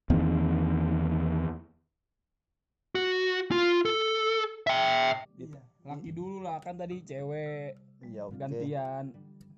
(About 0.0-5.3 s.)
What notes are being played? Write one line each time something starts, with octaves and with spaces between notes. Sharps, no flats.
E2 D#3 A#3 C4
F#4
F4
A4
E5 G5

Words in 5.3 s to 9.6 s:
Iya Laki dulu lah kan tadi cewek Iya, oke. gantian.